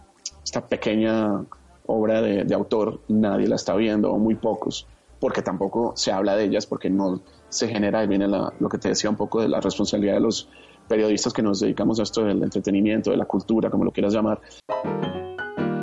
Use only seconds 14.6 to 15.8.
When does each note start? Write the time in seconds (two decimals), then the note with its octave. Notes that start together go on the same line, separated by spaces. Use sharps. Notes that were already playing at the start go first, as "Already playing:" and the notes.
14.69 C5 D#5 E5 A5 B5
14.83 D#3 G3 F4 A4 A#4
15.03 F#2 G7
15.15 F#4
15.38 G#4 F#6
15.57 D#3 G3 A#3 F4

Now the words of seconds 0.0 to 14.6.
esta pequeña obra de, de autor nadie la está viendo, o muy pocos, porque tampoco se habla de ellas, porque no se genera, y viene la, lo que te decía un poco de la responsabilidad de los periodistas que nos dedicamos a esto del entretenimiento, de la cultura, como lo quieras llamar,